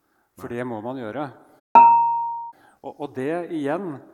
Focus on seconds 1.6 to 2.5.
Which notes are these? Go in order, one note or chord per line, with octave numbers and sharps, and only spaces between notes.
A#5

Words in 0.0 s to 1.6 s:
For det må man gjøre.